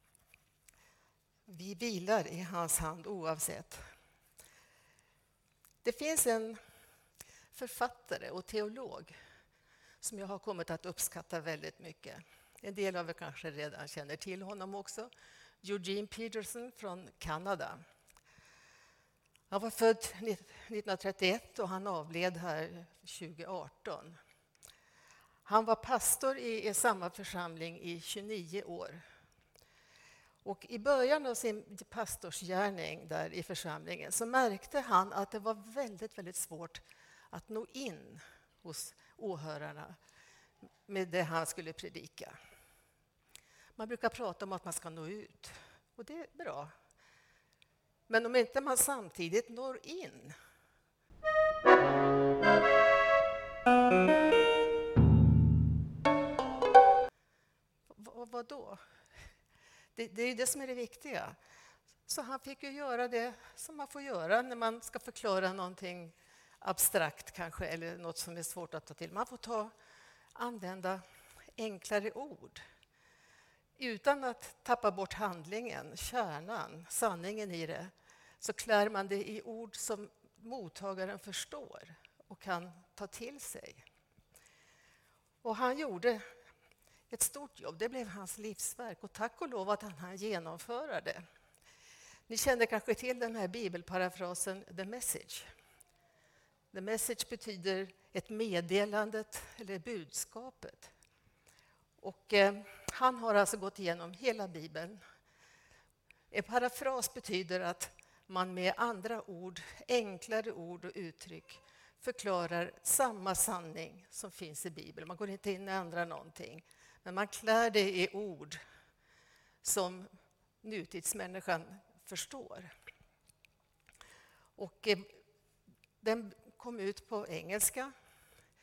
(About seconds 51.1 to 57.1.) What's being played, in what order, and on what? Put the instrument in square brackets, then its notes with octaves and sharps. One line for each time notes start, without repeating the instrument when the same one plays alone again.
[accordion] D#5
C4 E4 F#4 B4 C#5 D5
C#3
C#3 G#3 E4 C5 F5 G6
C#5 E5
[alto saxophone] B3
F#3
D#4
A#4
[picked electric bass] D#2 A2 C3
[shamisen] D4 C#5 E5
C4
G#4 B4
B4 C#5 G5